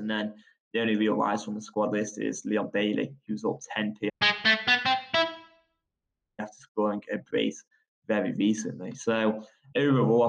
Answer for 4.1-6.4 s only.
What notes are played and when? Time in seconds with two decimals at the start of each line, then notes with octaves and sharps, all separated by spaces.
4.22 G#3
4.45 A3
4.68 B3
4.86 C4
5.14 E4